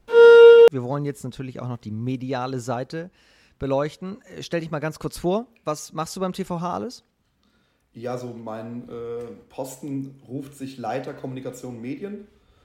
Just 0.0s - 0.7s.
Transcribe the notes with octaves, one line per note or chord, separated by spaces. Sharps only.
A#4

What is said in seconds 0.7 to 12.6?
Wir wollen jetzt natürlich auch noch die mediale Seite beleuchten. Äh, stell dich mal ganz kurz vor, was machst du beim TVH alles? Ja, so mein äh, Posten ruft sich Leiter Kommunikation Medien